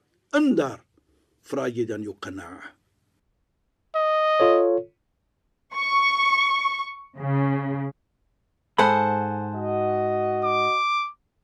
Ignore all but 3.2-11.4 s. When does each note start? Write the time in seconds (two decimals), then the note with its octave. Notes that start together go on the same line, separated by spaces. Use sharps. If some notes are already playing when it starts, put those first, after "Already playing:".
3.95 D#5
4.40 F4 A4 C#5
5.74 C#6
7.18 C#3
8.78 G#2 G#4 A4 C5 F#5 B5
9.55 F#4 D#5
10.44 D6